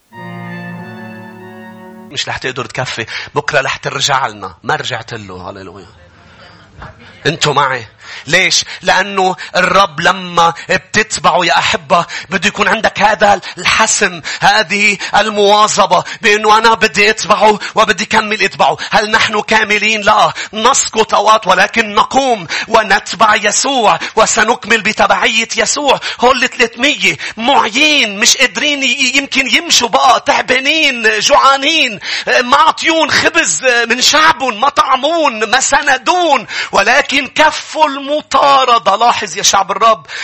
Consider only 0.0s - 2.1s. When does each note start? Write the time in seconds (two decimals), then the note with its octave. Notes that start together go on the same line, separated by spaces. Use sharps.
0.13 A#2 F3 A#5
0.44 A5
0.75 A2 F#3 A5
1.38 A2 F#3 A#5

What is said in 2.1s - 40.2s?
مش رح تقدر تكفي. بكرة رح ترجع لنا. ما رجعت له. هللويا. أنتوا معي. ليش؟ لأنه الرب لما بتتبعه يا أحبة بده يكون عندك هذا الحسم هذه المواظبة بأنه أنا بدي أتبعه وبدي كمل أتبعه هل نحن كاملين؟ لا. نسقط أوقات ولكن نقوم ونتبع يسوع وسنكمل بتبعية يسوع. هول 300 معيين مش قادرين يمكن يمشوا بقى. تعبانين جوعانين. معطيون خبز من شعبهم ما طعمون ما سندون ولكن كفوا المطاردة لاحظ يا شعب الرب